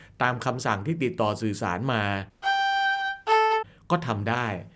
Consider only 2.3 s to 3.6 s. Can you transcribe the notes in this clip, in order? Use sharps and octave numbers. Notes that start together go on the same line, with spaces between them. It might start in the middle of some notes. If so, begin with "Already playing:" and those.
G5
A4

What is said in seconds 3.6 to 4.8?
ก็ทำได้